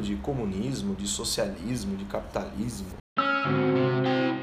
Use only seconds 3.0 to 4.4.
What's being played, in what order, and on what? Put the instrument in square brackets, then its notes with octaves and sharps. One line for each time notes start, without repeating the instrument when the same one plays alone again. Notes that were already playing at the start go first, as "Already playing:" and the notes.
[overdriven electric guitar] C#4 [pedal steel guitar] E6 F6
[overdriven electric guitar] G#2 D3 [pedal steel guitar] C4 F#4
[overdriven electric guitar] C3
E4 G5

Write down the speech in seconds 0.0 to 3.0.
de comunismo, de socialismo, de capitalismo,